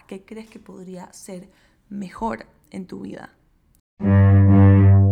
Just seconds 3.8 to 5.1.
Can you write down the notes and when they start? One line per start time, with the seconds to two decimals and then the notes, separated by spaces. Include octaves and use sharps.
4.05 G2
4.49 G2